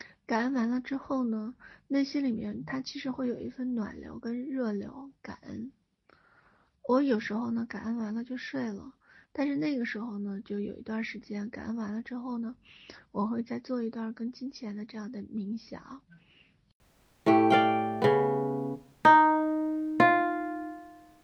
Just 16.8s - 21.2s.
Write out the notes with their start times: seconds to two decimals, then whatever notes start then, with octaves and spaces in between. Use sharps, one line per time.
17.26 A2 A3 G4
17.50 D5 F5 G5
18.02 C#3 B3
19.05 D#4
20.00 F4